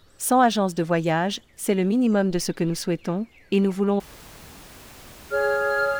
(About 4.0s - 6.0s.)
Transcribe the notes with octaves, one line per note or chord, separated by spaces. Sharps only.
G#4 C#5 F6